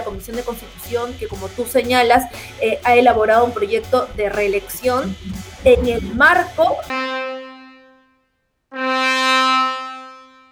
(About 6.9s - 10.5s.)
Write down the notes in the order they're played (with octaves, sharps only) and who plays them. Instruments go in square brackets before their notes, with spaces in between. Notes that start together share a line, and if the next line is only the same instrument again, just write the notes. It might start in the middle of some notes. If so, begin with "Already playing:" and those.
Already playing: [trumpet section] C4
C4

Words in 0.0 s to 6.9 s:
Comisión de Constitución, que como tú señalas, ha elaborado un proyecto de reelección en el marco